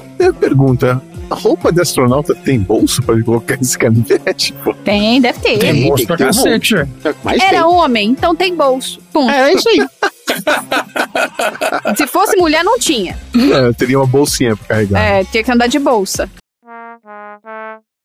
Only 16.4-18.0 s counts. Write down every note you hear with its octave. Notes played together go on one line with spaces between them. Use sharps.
A#3
G#3
A3